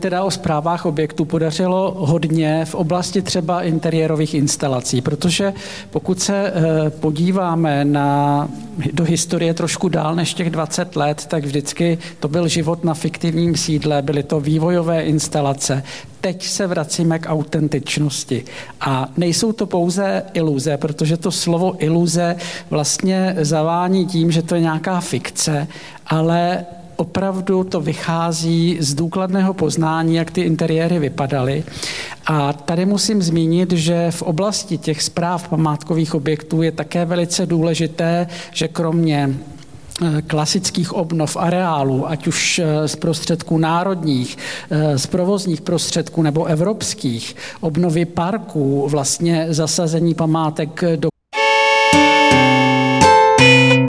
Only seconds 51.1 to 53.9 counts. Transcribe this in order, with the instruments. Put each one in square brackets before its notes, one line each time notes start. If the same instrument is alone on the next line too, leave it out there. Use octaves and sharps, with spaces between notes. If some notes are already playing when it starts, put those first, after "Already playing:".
[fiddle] A4 C#5
[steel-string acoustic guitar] D4
C3
A4 C5 A5
[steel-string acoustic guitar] C3 [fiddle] B4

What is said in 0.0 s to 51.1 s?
teda o zprávách objektů, podařilo hodně v oblasti třeba interiérových instalací, protože pokud se eh, podíváme na, do historie trošku dál než těch 20 let, tak vždycky to byl život na fiktivním sídle, byly to vývojové instalace, teď se vracíme k autentičnosti. A nejsou to pouze iluze, protože to slovo iluze vlastně zavání tím, že to je nějaká fikce, ale opravdu to vychází z důkladného poznání, jak ty interiéry vypadaly. A tady musím zmínit, že v oblasti těch zpráv památkových objektů je také velice důležité, že kromě klasických obnov areálů, ať už eh, z prostředků národních, eh, z provozních prostředků nebo evropských, obnovy parků, vlastně zasazení památek do